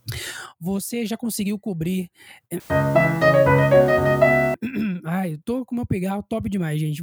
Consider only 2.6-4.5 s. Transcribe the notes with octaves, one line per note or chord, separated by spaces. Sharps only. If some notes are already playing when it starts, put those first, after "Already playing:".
C#2 D#5
E3 E5
C#3 D#5
C#5
C#2 B4
D#5
B2 C#5
D#5
C#2
D#5
B2 E5